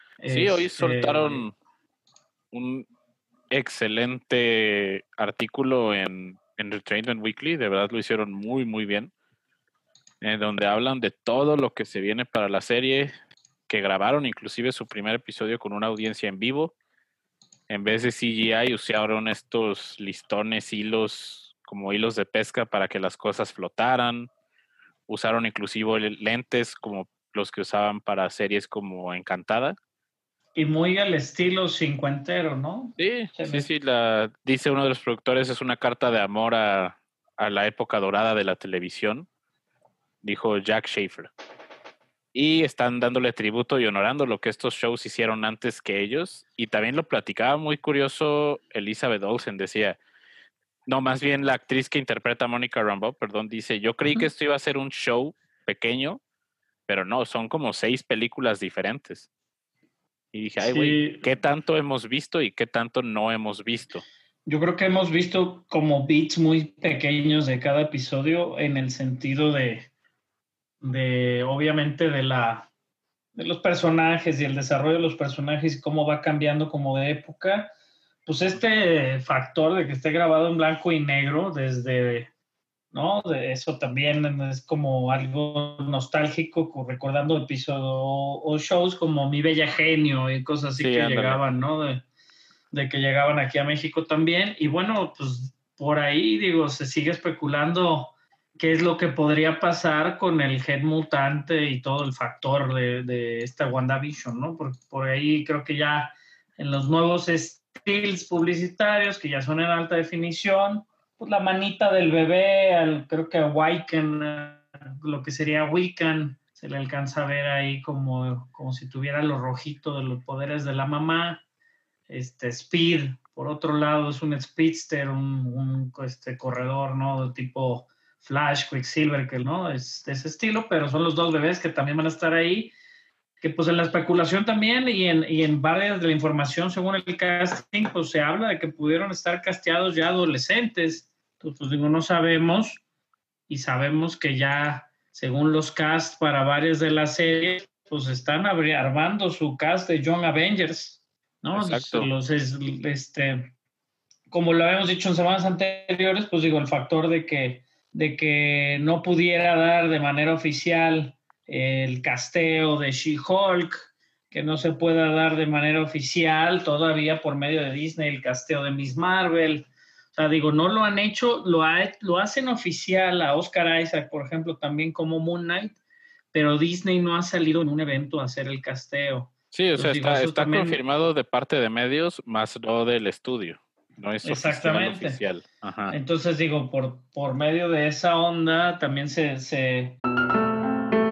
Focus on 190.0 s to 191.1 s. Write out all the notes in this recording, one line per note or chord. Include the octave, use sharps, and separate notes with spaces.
B2 E6
F6
A3 E6
C4
A3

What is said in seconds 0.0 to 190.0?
Sí, hoy Este, soltaron un excelente artículo en, en Entertainment Weekly, de verdad lo hicieron muy, muy bien, en donde hablan de todo lo que se viene para la serie, que grabaron inclusive su primer episodio con una audiencia en vivo. En vez de CGI usaron estos listones, hilos, como hilos de pesca para que las cosas flotaran. Usaron inclusive lentes como los que usaban para series como Encantada. Y muy al estilo cincuentero, ¿no? Sí, Se sí, me- sí, la, dice uno de los productores, es una carta de amor a, a la época dorada de la televisión. dijo Jack Schaefer. Y están dándole tributo y honorando lo que estos shows hicieron antes que ellos. Y también lo platicaba muy curioso Elizabeth Olsen, decía, no, más bien la actriz que interpreta a Mónica Rambeau, perdón, dice, yo creí que esto iba a ser un show pequeño, pero no, son como seis películas diferentes. Y dije, ay, güey, Sí. ¿qué tanto hemos visto y qué tanto no hemos visto? Yo creo que hemos visto como beats muy pequeños de cada episodio en el sentido de, de obviamente, de la de los personajes y el desarrollo de los personajes y cómo va cambiando como de época. Pues este factor de que esté grabado en blanco y negro desde, ¿no? De eso también es como algo nostálgico, co- recordando episodios o, o shows como Mi Bella Genio y cosas así Sí, que ándale. llegaban, ¿no? De, de que llegaban aquí a México también. Y bueno, pues por ahí, digo, se sigue especulando qué es lo que podría pasar con el gen mutante y todo el factor de, de esta WandaVision, ¿no? Por, por ahí creo que ya en los nuevos stills publicitarios, que ya son en alta definición, pues la manita del bebé, al, creo que a Wiccan, lo que sería Wiccan, se le alcanza a ver ahí como, como si tuviera lo rojito de los poderes de la mamá este Speed, por otro lado, es un speedster, un, un, este, corredor, ¿no? De tipo Flash, Quicksilver, que no es de ese estilo, pero son los dos bebés que también van a estar ahí. Que pues en la especulación también y en, y en varias de la información, según el casting, pues se habla de que pudieron estar casteados ya adolescentes. Entonces, pues digo, no sabemos y sabemos que ya, según los cast para varias de las series, pues están armando su cast de Young Avengers. ¿no? Exacto. Los, es- este, como lo habíamos dicho en semanas anteriores, pues digo, el factor de que, de que no pudiera dar de manera oficial el casteo de She-Hulk, que no se pueda dar de manera oficial todavía por medio de Disney el casteo de Miss Marvel. O sea, digo, no lo han hecho, lo, ha- lo hacen oficial a Oscar Isaac, por ejemplo, también como Moon Knight, pero Disney no ha salido en un evento a hacer el casteo. Sí, o sea, está, eso está también- confirmado de parte de medios, más no del estudio. No es oficial, Exactamente. oficial. Ajá. Entonces, digo, por, por medio de esa onda también se, se,